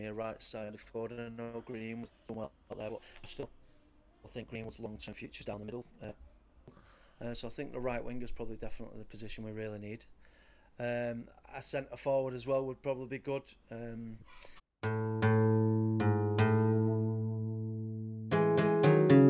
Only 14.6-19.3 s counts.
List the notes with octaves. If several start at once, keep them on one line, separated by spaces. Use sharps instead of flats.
A2
A2
G#2
A2
E3 G#3
E3 G#3
D#3 F#3
C#3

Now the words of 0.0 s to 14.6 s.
A right of forward. I know Green was doing well there, but I still I think Greenwood's long term future's down the middle. Uh, uh, so I think the right winger is probably definitely the position we really need. Um, a centre forward as well would probably be good. Um,